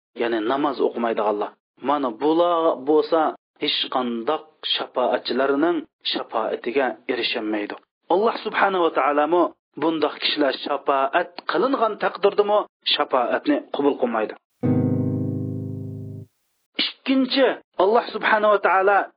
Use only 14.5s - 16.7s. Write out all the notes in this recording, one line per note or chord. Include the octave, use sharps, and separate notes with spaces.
G#2 C3 D#3 B3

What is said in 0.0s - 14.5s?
ya'ni namoz o'qimaydiganlar. Mana bular bo'lsa hech qandoq shafoatchilarning shafoatiga erishaolmaydi alloh subhanava taolomi bundoq kishilar shafoat qilingan taqdirdami shafoatni qabul qilmaydi.